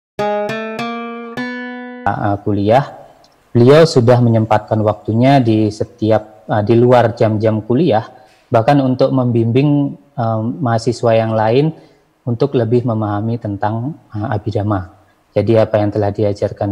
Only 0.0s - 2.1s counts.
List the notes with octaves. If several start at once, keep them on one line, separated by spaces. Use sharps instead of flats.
G#3
A3
A#3
B3